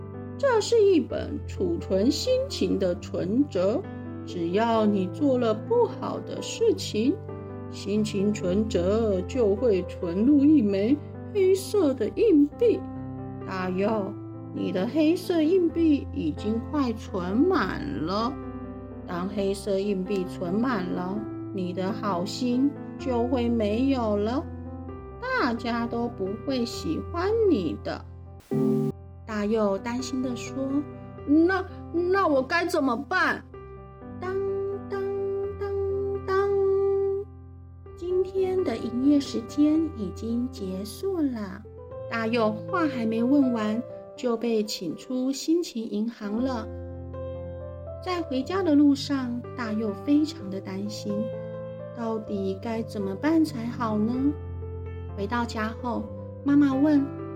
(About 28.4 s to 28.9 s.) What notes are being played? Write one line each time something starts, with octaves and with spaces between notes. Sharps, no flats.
D3 A3 C4 G4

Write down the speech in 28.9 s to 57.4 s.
大佑担心地说：“那那我该怎么办？”当当当当，今天的营业时间已经结束了，大佑话还没问完，就被请出心情银行了。在回家的路上，大佑非常的担心，到底该怎么办才好呢？回到家后，妈妈问